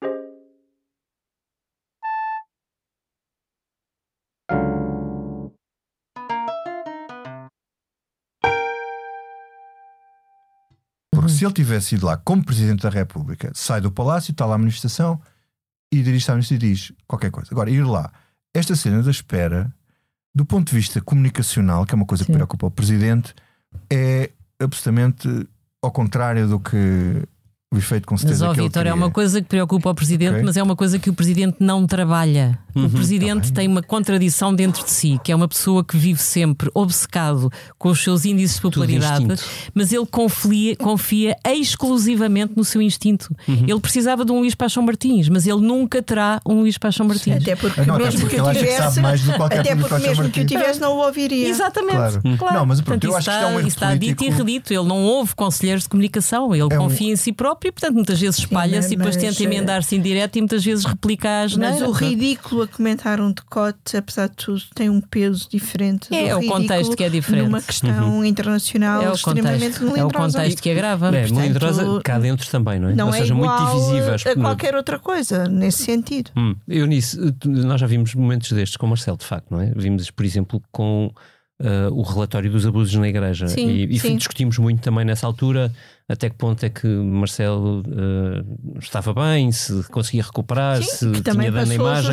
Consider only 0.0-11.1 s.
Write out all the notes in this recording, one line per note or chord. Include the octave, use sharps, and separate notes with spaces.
C#4 G4 G#4 C5 D#5
A5
C#2 D3 F#3 F5
B3
A#3
E5
F4
D#4
B3
C3
A#4 G5 D7